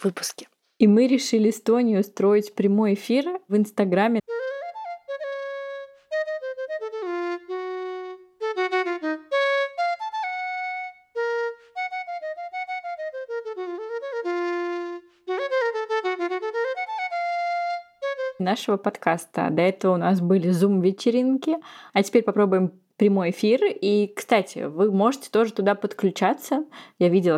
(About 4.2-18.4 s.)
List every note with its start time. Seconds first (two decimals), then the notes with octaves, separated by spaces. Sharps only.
4.28 A#4
4.40 C5
4.51 C#5
4.62 F5
4.74 A5
4.85 F5
5.08 C#5
5.20 D#5
5.24 C#5
6.11 D#5
6.26 D#5
6.41 C5
6.57 C5
6.68 D#5
6.81 A4
6.92 A4
7.02 F#4
7.07 F4
7.48 F#4
8.41 A4
8.56 F#4
8.71 F#4
8.85 F4
9.01 D#4
9.32 C#5
9.78 F5
10.00 A5
10.12 A5
10.23 F#5
11.15 A#4
11.76 F#5
11.91 F#5
12.07 F5
12.21 D#5
12.37 F5
12.52 F#5
12.68 F#5
12.83 F5
12.98 D#5
13.13 C5
13.28 A#4
13.45 A4
13.56 F#4
13.67 F4
13.78 A4
13.89 A#4
14.02 C#5
14.13 A#4
14.24 F4
15.27 F#4
15.39 C#5
15.50 C5
15.62 A#4
15.73 A4
15.89 A4
16.04 F#4
16.19 F4
16.30 F#4
16.41 A4
16.53 A#4
16.65 C5
16.76 F#5
16.87 A5
16.99 F#5
17.11 F5
18.02 C#5
18.17 C5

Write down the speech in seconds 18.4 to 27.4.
нашего подкаста. До этого у нас были зум-вечеринки, а теперь попробуем прямой эфир. И, кстати, вы можете тоже туда подключаться. Я видела,